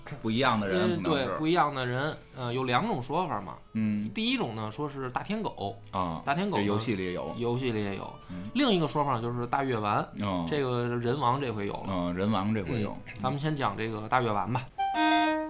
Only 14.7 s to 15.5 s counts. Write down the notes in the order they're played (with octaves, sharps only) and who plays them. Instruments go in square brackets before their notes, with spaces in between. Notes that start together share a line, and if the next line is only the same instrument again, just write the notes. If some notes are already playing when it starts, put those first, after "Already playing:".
[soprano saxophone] G5
[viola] D#4 [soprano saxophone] F5
[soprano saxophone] F5
D#5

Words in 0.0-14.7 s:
不一样的人对不一样的人，呃，有两种说法嘛。嗯。第一种呢，说是大天狗，啊，大天狗这游戏里也有，游戏里也有。另一个说法就是大月丸，哦，这个人王这回有了。嗯人王这回有，嗯咱们先讲这个大月丸吧。